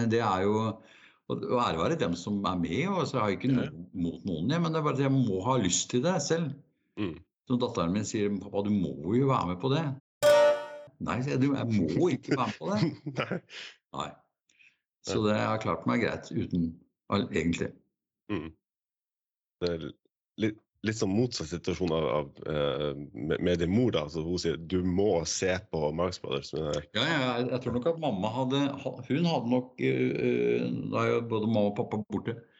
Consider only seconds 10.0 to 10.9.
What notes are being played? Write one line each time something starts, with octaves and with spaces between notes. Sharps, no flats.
F#3 A#3 D4